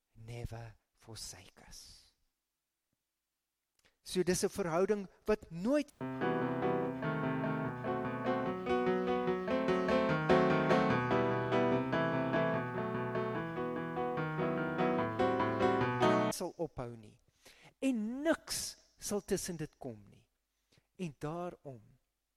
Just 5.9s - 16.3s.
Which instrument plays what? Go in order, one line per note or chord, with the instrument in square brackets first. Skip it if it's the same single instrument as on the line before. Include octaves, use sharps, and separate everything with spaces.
[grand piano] C3
E3 G3 B3 F#4
C3
E3 G3 B3 F#4
C3
D#3 A3
C3
D#3 A3
B2
A3 C4 F#4
B2
A3 C4 F#4
F#3
B3 F#4
F#3
B3 F#4
F#3
A3 C4
F#3
A3 C4
D#3
F#3 A3 C4 F#4
D#3
F#3 A3 C4 F#4
B2
G3 B3 E4
B2
G3 B3 E4
C3
E3 A3 E4
C3
E3 A3 E4
B2
F#3 A3
B2
F#3 A3
E3
B3 F#4
E3
B3 F#4
D#3
F#3 B3 E4
D#3
F#3 B3 E4
A2
G3 C4 F#4
A2
G3 C4 F#4
B2
F#3 A3 D#4 F#4